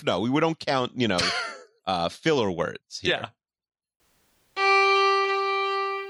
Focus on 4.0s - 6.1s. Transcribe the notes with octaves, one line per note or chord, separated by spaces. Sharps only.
G4
G4